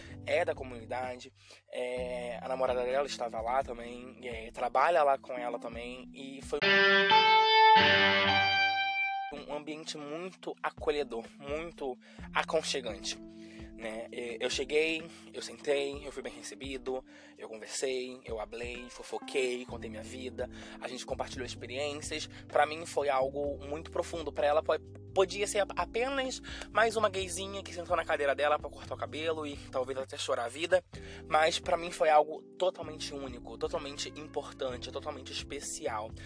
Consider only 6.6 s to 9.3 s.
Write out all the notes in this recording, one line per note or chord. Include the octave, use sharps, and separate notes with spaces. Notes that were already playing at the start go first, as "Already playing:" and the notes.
G3
A4
G2 G3
G5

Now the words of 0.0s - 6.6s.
é da comunidade, é, a namorada dela estava lá também, é, trabalha lá com ela também, e foi